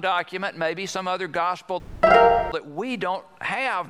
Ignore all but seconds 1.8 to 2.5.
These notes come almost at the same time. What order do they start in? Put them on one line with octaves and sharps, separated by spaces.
E5 G4 F5 A#4